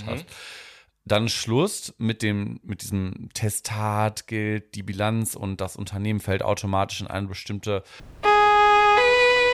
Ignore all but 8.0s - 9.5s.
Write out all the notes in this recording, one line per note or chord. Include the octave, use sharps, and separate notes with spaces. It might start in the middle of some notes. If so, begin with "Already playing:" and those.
G#4
B4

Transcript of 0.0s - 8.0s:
hast. Dann Schluss mit dem, mit diesem Testat gilt die Bilanz und das Unternehmen fällt automatisch in eine bestimmte